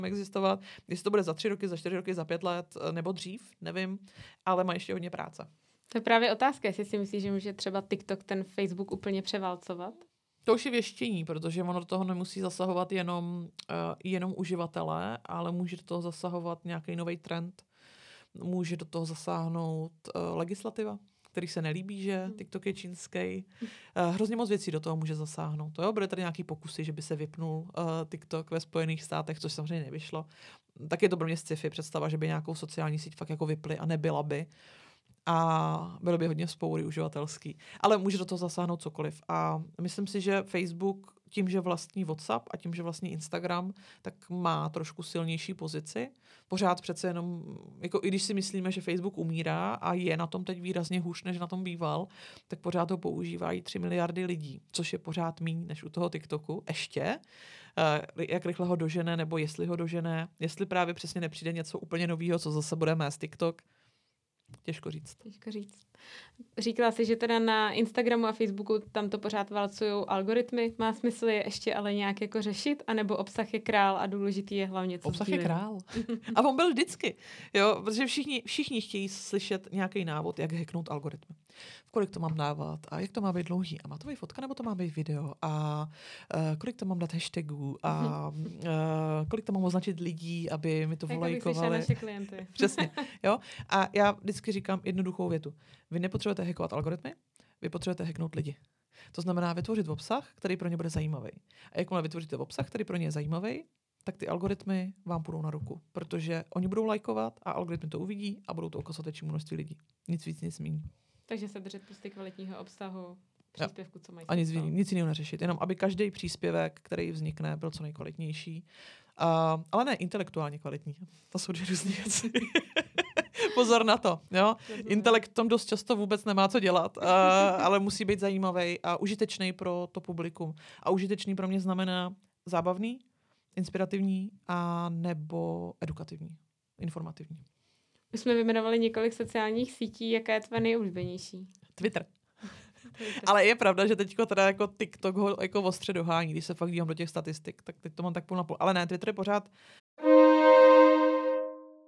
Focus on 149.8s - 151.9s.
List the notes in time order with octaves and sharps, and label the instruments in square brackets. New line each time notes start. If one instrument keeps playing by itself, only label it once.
[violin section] D#4 C5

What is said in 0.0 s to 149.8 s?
existovat, jestli to bude za tři roky, za čtyři roky, za pět let eh, nebo dřív, nevím, ale má ještě hodně práce. To je právě otázka, jestli si myslíš, že může třeba TikTok ten Facebook úplně převálcovat? To už je věštění, protože ono do toho nemusí zasahovat jenom, uh, jenom uživatelé, ale může do toho zasahovat nějaký nový trend, může do toho zasáhnout uh, legislativa, který se nelíbí, že hmm. TikTok je čínský. Uh, hrozně moc věcí do toho může zasáhnout. To jo, bude tady nějaký pokusy, že by se vypnul uh, TikTok ve Spojených státech, což samozřejmě nevyšlo. Tak je to pro mě sci-fi představa, že by nějakou sociální síť fakt jako vyply a nebyla by a bylo by hodně spoury uživatelský. Ale může do toho zasáhnout cokoliv. A myslím si, že Facebook tím, že vlastní WhatsApp a tím, že vlastní Instagram, tak má trošku silnější pozici. Pořád přece jenom, jako i když si myslíme, že Facebook umírá a je na tom teď výrazně hůř, než na tom býval, tak pořád ho používají 3 miliardy lidí, což je pořád méně než u toho TikToku. Ještě. Uh, jak rychle ho dožene, nebo jestli ho dožene, jestli právě přesně nepřijde něco úplně nového, co zase bude mést TikTok, Těžko říct. Těžko říct. Říkala jsi, že teda na Instagramu a Facebooku tam to pořád valcují algoritmy. Má smysl je ještě ale nějak jako řešit? A nebo obsah je král a důležitý je hlavně co Obsah sdílení? je král. a on byl vždycky. Jo, protože všichni, všichni chtějí slyšet nějaký návod, jak hacknout algoritmy. V kolik to mám dávat a jak to má být dlouhý. A má to být fotka nebo to má být video. A uh, kolik to mám dát hashtagů a uh, kolik to mám označit lidí, aby mi to volajkovali. naše klienty. Přesně. Jo? A já vždycky říkám jednoduchou větu. Vy nepotřebujete hackovat algoritmy, vy potřebujete hacknout lidi. To znamená vytvořit obsah, který pro ně bude zajímavý. A jakmile vytvoříte obsah, který pro ně je zajímavý, tak ty algoritmy vám půjdou na ruku, protože oni budou lajkovat a algoritmy to uvidí a budou to ukazovat větší množství lidí. Nic víc, nic méně. Takže se držet prostě kvalitního obsahu, příspěvku, co mají. A nic, nic jiného neřešit. Jenom aby každý příspěvek, který vznikne, byl co nejkvalitnější. Uh, ale ne intelektuálně kvalitní. To jsou dvě různé věci. Pozor na to. Jo? Intelekt tom dost často vůbec nemá co dělat, uh, ale musí být zajímavý a užitečný pro to publikum. A užitečný pro mě znamená zábavný, inspirativní a nebo edukativní, informativní. My jsme vyjmenovali několik sociálních sítí. Jaká je tvoje nejoblíbenější? Twitter. Ale je pravda, že teď teda jako TikTok ho jako ostře dohání, když se fakt dívám do těch statistik, tak teď to mám tak půl na půl. Ale ne, Twitter je pořád